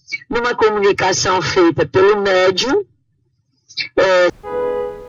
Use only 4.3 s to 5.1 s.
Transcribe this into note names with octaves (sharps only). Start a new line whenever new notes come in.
E2 D3 G#3 G#4 B4